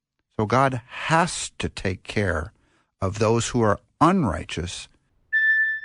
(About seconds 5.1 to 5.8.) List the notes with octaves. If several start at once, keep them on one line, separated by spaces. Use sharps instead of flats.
A6